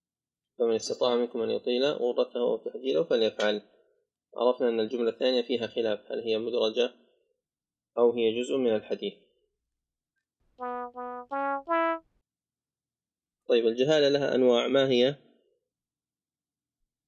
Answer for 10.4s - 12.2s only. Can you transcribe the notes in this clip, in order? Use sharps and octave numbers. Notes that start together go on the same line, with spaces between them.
B3
B3
C#4
E4